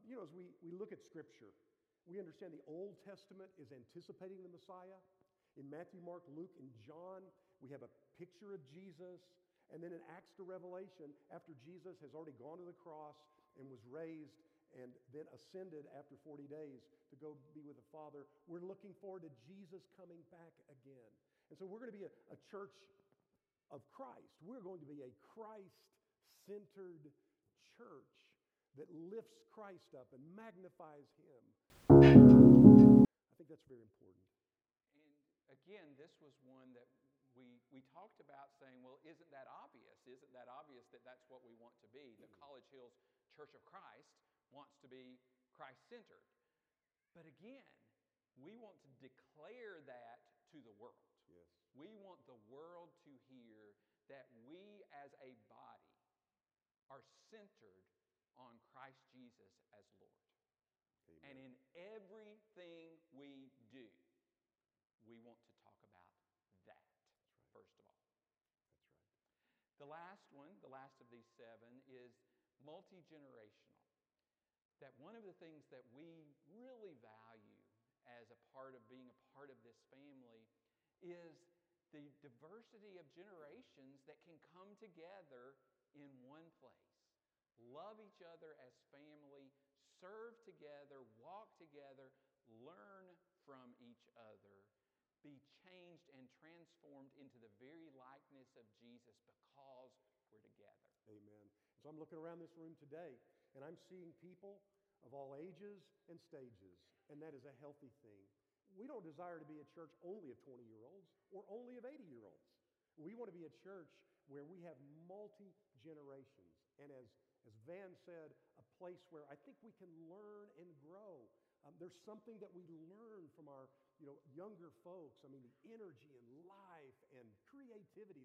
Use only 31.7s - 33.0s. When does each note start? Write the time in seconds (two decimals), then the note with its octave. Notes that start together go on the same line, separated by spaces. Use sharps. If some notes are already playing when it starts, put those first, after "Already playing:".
31.90 C#2
32.15 B2 G#3 C#4
32.39 C#2
32.64 B2 G#3 C#4